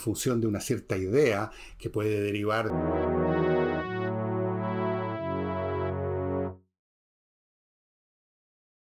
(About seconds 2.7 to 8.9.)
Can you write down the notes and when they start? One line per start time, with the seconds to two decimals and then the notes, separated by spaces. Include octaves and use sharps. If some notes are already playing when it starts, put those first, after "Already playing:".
Already playing: E2 D#3 F#3
2.80 E4
3.13 F#4
3.81 A2 F#3
4.48 E4
5.15 F#2 C#3 F#3